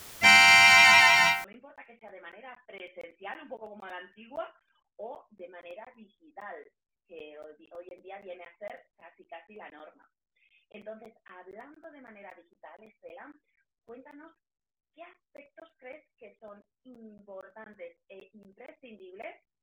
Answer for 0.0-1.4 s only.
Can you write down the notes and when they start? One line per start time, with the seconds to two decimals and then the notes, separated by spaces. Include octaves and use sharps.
0.22 F5 G5 A#5 C6 E6 F#6